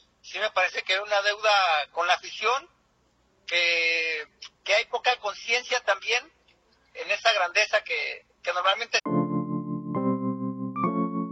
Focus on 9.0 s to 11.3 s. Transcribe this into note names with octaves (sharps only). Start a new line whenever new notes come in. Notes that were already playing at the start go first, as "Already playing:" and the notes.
C#3 F3 A3 D4 C6
B2 G3 C4 C6
D6
F3 A3 C#4 C#6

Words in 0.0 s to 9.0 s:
sí me parece que hay una deuda con la afición que, que hay poca conciencia también en esa grandeza que, que normalmente